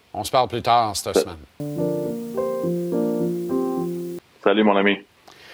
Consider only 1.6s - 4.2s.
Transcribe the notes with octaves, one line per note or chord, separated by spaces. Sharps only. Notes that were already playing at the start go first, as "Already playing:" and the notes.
Already playing: D3
F3 D4 A#4
A#3
G4 C5
F3
A#3 D4
F3
C4 G4
F3